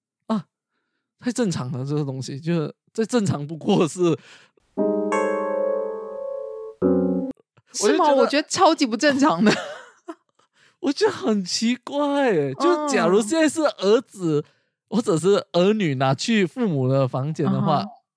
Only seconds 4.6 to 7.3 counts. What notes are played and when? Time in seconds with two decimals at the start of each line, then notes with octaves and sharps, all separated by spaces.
4.77 G3 G#3 D#4
5.12 A4 C5 C#5
6.82 F#2 C4 C#4 B4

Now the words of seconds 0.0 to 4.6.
啊，太正常了，这个东西就是再正常不过是，